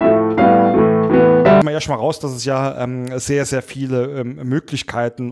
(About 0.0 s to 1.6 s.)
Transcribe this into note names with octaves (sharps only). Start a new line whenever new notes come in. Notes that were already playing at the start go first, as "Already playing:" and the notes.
A2 F3 A3 E5
A2 G3 B3 F5
A2 E3 A3
A2 E3 B3
D3 G3 E5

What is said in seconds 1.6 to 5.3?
man ja schon mal raus, dass es ja ähm, sehr, sehr viele ähm, Möglichkeiten